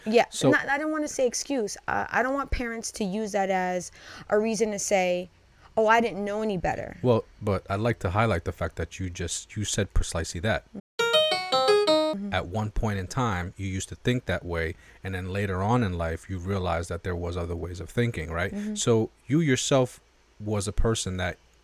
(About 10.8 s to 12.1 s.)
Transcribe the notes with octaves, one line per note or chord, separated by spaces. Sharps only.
A#4
D#5
F#4
C4
G#4
D#4